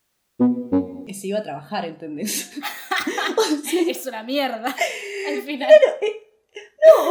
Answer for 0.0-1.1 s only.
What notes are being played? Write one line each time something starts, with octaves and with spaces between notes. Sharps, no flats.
B2
F#2